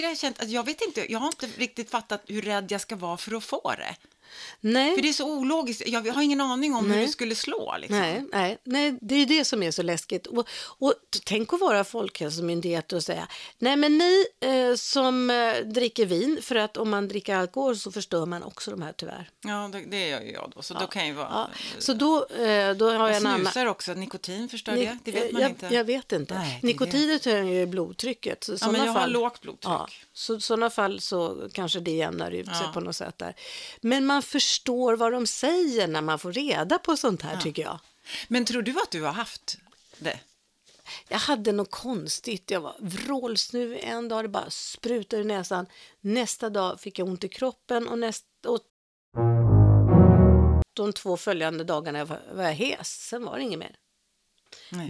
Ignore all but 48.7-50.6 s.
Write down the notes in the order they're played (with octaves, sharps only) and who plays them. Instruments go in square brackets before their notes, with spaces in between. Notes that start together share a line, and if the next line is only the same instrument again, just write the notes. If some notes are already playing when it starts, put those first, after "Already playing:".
[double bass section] A#2
G#1
F2 A#2 D#3 E3 F#3
D#2